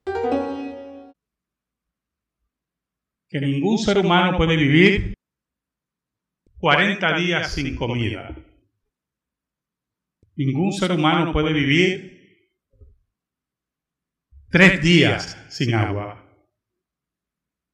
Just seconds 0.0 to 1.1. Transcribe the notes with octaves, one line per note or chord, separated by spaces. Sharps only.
G4
A#4
B3
C#4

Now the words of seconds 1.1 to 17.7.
que ningún ser humano puede vivir 40 días sin comida. Ningún ser humano puede vivir tres días sin agua.